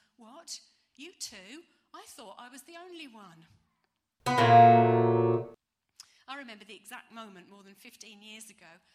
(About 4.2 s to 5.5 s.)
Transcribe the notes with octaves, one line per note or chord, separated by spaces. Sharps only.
B3
A#2 F#3 A3 A#3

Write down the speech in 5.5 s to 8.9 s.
I remember the exact moment more than 15 years ago,